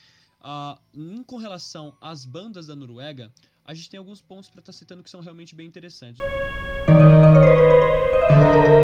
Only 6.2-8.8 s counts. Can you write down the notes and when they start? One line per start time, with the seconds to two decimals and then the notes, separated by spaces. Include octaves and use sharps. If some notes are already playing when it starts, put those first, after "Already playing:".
Already playing: C#5
6.88 D#3 D5
7.00 D#5
7.23 D#5
7.35 C#5
7.43 C5
7.47 B4
7.58 B4
7.70 C5
7.82 C5
8.13 D#5
8.22 E5
8.29 D3 D#5
8.41 A#4
8.53 A#4
8.65 A#4